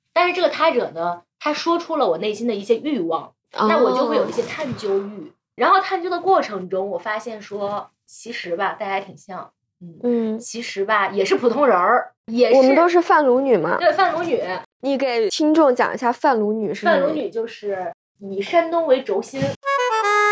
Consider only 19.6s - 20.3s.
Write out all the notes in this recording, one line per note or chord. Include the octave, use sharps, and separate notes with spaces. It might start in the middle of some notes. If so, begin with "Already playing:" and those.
C#5
B4
A4
G#4